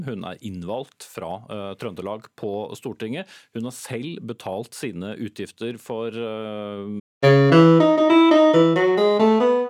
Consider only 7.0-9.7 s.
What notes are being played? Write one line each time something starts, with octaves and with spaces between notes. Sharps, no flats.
C#3
E3
D#4
D#4
E4
D#4
E3
F#3
G#3
A3
B3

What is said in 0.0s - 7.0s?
Hun er innvalgt fra uh, Trøndelag på Stortinget. Hun har selv betalt sine utgifter for uh,